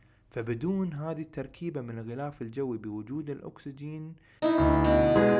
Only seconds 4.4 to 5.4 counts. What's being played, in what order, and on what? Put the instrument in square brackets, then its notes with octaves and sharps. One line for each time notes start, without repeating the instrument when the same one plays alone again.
[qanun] D#4 E4 E5
[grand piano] D2
[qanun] B2
[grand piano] G#3 B3 [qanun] G#4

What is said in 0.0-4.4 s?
فبدون هذه التركيبة من الغلاف الجوي بوجود الأكسجين